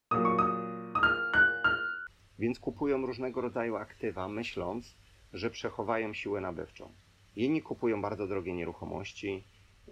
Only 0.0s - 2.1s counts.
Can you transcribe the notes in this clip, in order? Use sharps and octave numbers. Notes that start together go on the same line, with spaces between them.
A#2 F#3 D#6
C#6
D#6
D#6
F6
F#6
F6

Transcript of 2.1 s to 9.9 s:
więc kupują różnego rodzaju aktywa, myśląc, że przechowają siłę nabywczą. Jedni kupują bardzo drogie nieruchomości,